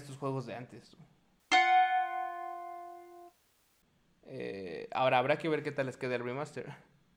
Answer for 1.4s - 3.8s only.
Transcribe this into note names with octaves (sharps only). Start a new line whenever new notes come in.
F4 F#5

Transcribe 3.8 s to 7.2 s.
Eh, ahora habrá que ver qué tal les queda el remaster.